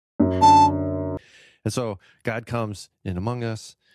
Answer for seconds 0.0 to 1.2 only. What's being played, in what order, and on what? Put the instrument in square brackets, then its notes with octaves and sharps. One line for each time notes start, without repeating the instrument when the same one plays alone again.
[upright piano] F#2
[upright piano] D3 [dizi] A5